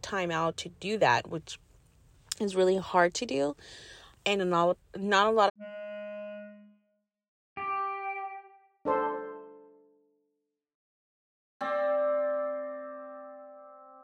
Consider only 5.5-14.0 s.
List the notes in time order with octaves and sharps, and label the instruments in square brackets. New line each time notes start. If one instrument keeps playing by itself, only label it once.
[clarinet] G#3
[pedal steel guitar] G4
[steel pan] D4 A4 C5
[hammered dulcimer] C4 D5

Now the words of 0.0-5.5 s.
time out to do that which is really hard to do and not, not a lot